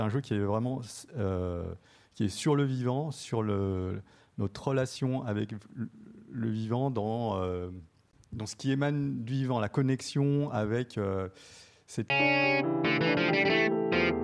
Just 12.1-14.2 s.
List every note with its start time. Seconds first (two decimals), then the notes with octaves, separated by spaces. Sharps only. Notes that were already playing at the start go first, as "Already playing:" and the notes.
Already playing: C#3 C#4
12.19 D4
12.42 G4
12.63 E3
12.85 D3 A3
13.01 E3
13.06 D4
13.17 F3
13.28 G4
13.33 G3
13.45 G3
13.49 E3 A3
13.71 A3
13.92 E2 F3